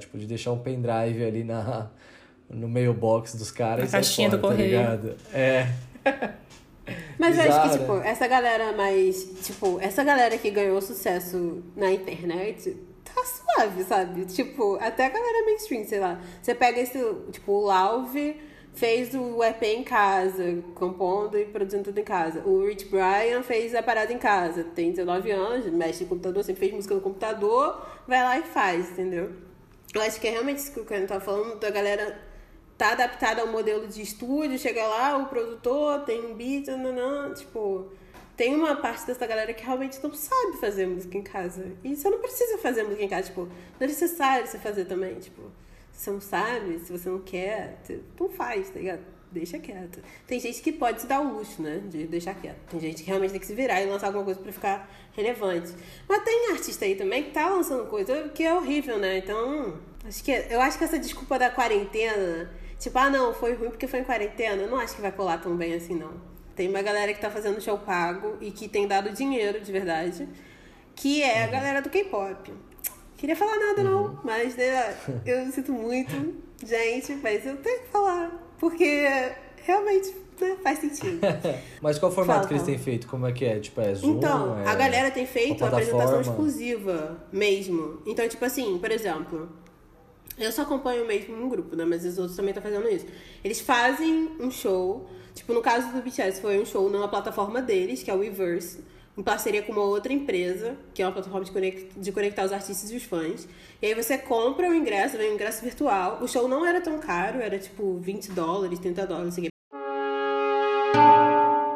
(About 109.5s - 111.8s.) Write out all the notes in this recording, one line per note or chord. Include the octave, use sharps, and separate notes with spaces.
C#4 G#4
D4